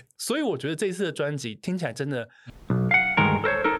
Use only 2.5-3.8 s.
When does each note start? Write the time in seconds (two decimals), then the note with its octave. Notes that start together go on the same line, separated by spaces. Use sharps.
2.70 B1
2.91 F5 F#5
3.17 D2 G2 D#3 G#3 A#4
3.44 A4 A#4 C5 C#5
3.64 D#4 A4 A#4